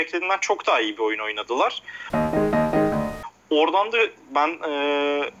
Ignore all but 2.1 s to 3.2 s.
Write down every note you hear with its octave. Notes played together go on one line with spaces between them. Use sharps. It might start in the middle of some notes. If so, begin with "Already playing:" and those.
D#2 D#5
D#3 G#3 D#5
D#2 D#5
D#3 G#3 D#5
D2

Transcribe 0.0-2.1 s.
beklediğimden çok daha iyi bir oyun oynadılar.